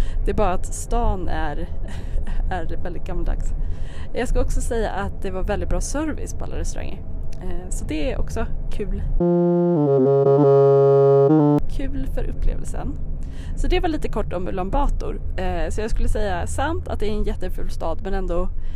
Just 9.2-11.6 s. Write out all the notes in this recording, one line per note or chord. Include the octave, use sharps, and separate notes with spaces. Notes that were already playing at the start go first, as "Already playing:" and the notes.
Already playing: F3
D3
C#3
C3
C#3
C#3
D3
C#3
D#3
D3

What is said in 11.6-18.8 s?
kul för upplevelsen. Så det var lite kort om Ulan Bator. Eh, så jag skulle säga sant att det är en jätteful stad men ändå